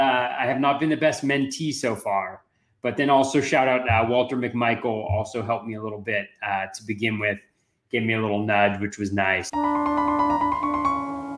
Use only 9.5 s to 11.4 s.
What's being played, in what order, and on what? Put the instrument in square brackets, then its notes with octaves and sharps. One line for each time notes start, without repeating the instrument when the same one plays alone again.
[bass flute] D4 [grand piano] A#5
[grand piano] B5
C6
C6
B5
C6
B5
A#5
[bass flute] D4 [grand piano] B5
[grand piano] C6
[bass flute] D4 [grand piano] C#6
[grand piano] C6
[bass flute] C#4 [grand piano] C#6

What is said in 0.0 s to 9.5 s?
Uh, I have not been the best mentee so far, but then also shout out uh, Walter McMichael also helped me a little bit uh, to begin with, gave me a little nudge, which was nice.